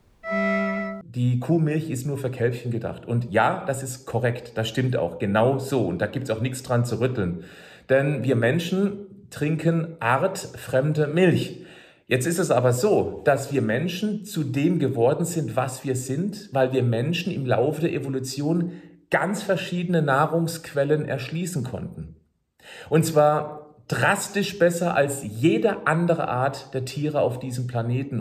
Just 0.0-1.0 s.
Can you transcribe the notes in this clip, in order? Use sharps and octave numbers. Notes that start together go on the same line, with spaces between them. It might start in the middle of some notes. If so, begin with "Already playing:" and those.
G3 E5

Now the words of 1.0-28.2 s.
die Kuhmilch ist nur für Kälbchen gedacht. Und ja, das ist korrekt, das stimmt auch, genau so. Und da gibt's auch nichts dran zu rütteln. Denn wir Menschen trinken artfremde Milch. Jetzt ist es aber so, dass wir Menschen zu dem geworden sind, was wir sind, weil wir Menschen im Laufe der Evolution ganz verschiedene Nahrungsquellen erschließen konnten. Und zwar drastisch besser als jede andere Art der Tiere auf diesem Planeten.